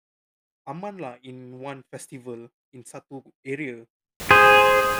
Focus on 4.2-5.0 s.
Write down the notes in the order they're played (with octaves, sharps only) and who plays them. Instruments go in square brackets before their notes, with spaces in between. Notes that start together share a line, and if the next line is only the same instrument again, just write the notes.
[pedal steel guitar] G#4 C5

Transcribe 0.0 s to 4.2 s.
aman lah in one festival in satu area